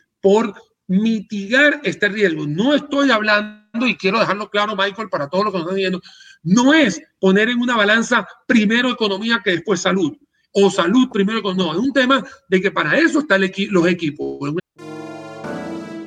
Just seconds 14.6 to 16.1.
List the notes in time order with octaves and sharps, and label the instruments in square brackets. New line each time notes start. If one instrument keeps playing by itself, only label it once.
[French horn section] A2 D#3 [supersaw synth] F4
[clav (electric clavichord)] F2 D4 F#5 [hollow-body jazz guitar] G#3 A#3 [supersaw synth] E4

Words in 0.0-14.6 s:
por mitigar este riesgo. No estoy hablando, y quiero dejarlo claro, Michael, para todos los que nos están viendo, no es poner en una balanza primero economía que después salud o salud primero no, es un tema de que para eso están los equipos, un